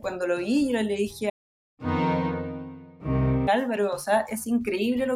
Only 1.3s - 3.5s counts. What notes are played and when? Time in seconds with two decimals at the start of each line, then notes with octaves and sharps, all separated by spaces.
1.83 F2 D#3 B3 D#4
3.02 C2 C3 D#3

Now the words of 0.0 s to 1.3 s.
cuando lo vi, yo le dije,